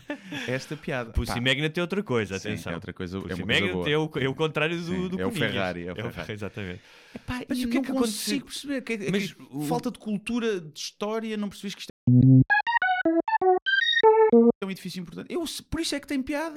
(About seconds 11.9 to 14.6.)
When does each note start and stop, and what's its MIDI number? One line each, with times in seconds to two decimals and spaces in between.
12.07 12.21 47
12.23 12.42 48
12.50 12.60 80
12.67 12.77 82
12.82 13.01 78
13.05 13.20 64
13.28 13.36 81
13.41 13.57 66
13.66 13.80 91
13.81 14.00 94
14.03 14.29 69
14.32 14.50 58